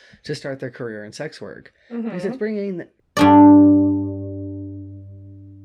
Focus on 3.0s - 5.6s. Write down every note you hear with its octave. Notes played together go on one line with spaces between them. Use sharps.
G2 D4 D5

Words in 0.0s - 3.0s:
to start their career in sex work because Mhm. it's bringing